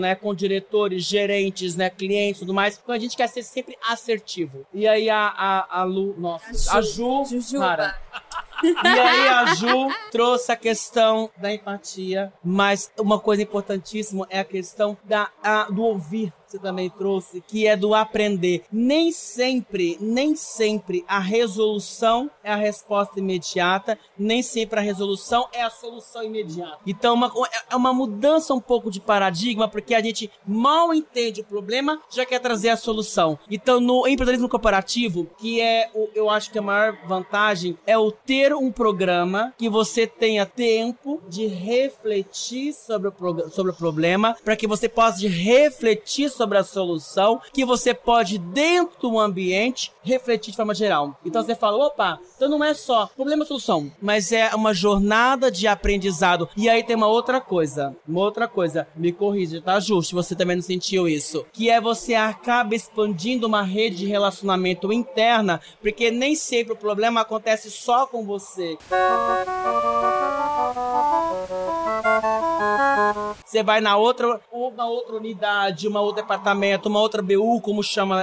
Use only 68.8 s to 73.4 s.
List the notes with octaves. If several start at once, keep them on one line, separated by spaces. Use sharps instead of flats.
F#4 C#5
A#3
F#4
F#4
A#3 D5
A#3
F#4
C#4
D4
B3
B3
D4
E4
F#3
F#3
E4
A3 E5
A3 F5
A3 A5
E4
G#3 G#5
C#4
G#3
G#3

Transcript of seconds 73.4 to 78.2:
Você vai na outra, uma outra unidade, uma outro departamento, uma outra BU, como chama